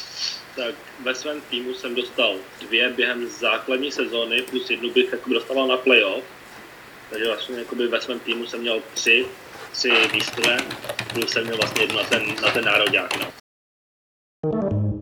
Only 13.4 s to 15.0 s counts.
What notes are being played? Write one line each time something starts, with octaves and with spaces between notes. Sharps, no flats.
D#3
A3
G3
G#2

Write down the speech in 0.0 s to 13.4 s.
tak ve svém týmu jsem dostal dvě během základní sezóny, plus jednu bych jakoby dostával na playoff. Takže vlastně jakoby ve svém týmu jsem měl tři, tři výstroje, plus jsem měl vlastně jednu na ten, na ten nároďák. No.